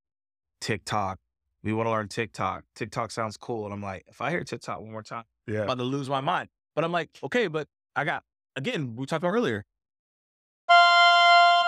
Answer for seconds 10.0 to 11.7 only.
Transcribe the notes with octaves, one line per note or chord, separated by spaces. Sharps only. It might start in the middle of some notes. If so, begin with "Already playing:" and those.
F5 C6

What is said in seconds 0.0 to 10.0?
TikTok, we want to learn TikTok. TikTok sounds cool." And I'm like, if I hear TikTok one more time, I'm yeah, about to lose my mind. But I'm like, okay, but I got again, we talked about earlier.